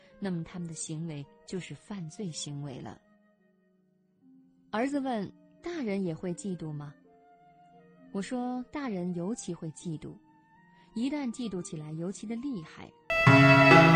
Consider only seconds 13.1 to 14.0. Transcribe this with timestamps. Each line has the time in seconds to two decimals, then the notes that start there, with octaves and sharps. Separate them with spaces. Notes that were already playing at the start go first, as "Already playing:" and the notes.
Already playing: E5
13.27 C#3
13.71 E3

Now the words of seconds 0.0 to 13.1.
那么他们的行为就是犯罪行为了。”儿子问：“大人也会嫉妒吗？”我说：“大人尤其会嫉妒。”一旦嫉妒起来尤其的厉害，